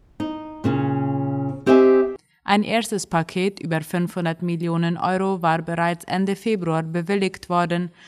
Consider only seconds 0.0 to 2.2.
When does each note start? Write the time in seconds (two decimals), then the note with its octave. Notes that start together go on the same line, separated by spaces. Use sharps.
0.20 D#4
0.64 A#2 C#3 C#4
1.66 C4 G4 D#5 E5 G5 G#5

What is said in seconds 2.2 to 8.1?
Ein erstes Paket über 500 Millionen Euro war bereits Ende Februar bewilligt worden,